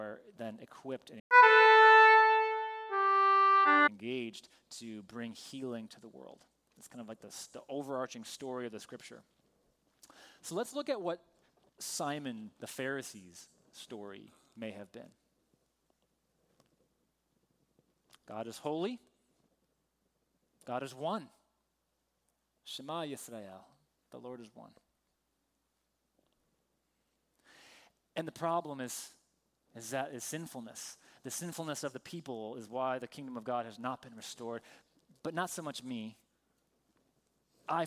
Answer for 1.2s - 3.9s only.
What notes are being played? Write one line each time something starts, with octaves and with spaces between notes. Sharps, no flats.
B4
A4
G4
D4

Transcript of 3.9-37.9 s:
engaged to bring healing to the world. It's kind of like the, the overarching story of the scripture. So let's look at what Simon the Pharisee's story may have been. God is holy, God is one. Shema Yisrael, the Lord is one. And the problem is, is that is sinfulness. The sinfulness of the people is why the kingdom of God has not been restored, but not so much me. I